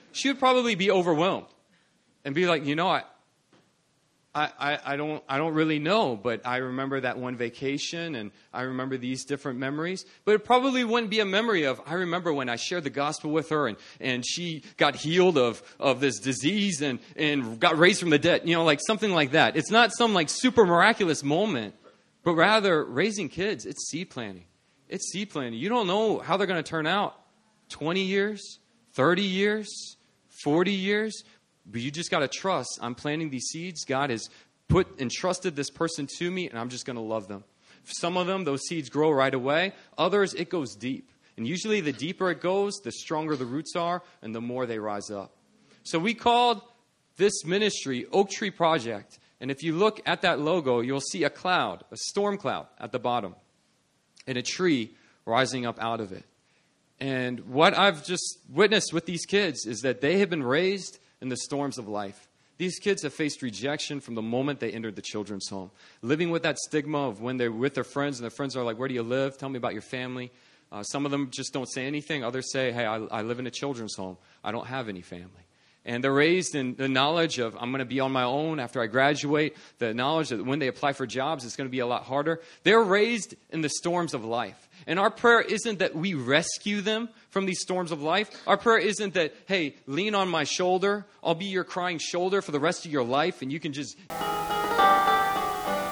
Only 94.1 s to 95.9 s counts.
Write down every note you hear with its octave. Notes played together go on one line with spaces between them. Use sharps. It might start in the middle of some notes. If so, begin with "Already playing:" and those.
Already playing: E3 G#3 C4
G#4 A#4
G#4 A#4
B4
A#4
E3 G3 B3 D4 G4 A4
G4 A4
F#4 G#4
E3 G3 B3 D4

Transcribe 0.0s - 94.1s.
She would probably be overwhelmed and be like, you know, I, I, I, don't, I don't really know, but I remember that one vacation and I remember these different memories. But it probably wouldn't be a memory of, I remember when I shared the gospel with her and, and she got healed of, of this disease and, and got raised from the dead. You know, like something like that. It's not some like super miraculous moment, but rather raising kids, it's seed planting. It's seed planting. You don't know how they're going to turn out 20 years, 30 years, 40 years. But you just got to trust. I'm planting these seeds. God has put entrusted this person to me, and I'm just going to love them. Some of them, those seeds grow right away. Others, it goes deep. And usually, the deeper it goes, the stronger the roots are, and the more they rise up. So, we called this ministry Oak Tree Project. And if you look at that logo, you'll see a cloud, a storm cloud at the bottom, and a tree rising up out of it. And what I've just witnessed with these kids is that they have been raised in the storms of life. These kids have faced rejection from the moment they entered the children's home. Living with that stigma of when they're with their friends and their friends are like, Where do you live? Tell me about your family. Uh, some of them just don't say anything. Others say, Hey, I, I live in a children's home. I don't have any family. And they're raised in the knowledge of I'm going to be on my own after I graduate, the knowledge that when they apply for jobs, it's going to be a lot harder. They're raised in the storms of life. And our prayer isn't that we rescue them from these storms of life. Our prayer isn't that, hey, lean on my shoulder. I'll be your crying shoulder for the rest of your life and you can just